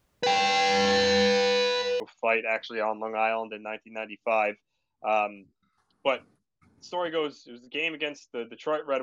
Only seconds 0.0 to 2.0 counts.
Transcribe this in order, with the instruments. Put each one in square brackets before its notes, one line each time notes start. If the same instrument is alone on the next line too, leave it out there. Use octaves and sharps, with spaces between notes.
[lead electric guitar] B4 G5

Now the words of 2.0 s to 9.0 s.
a fight actually on Long Island in 1995. Um, but story goes it was a game against the Detroit Red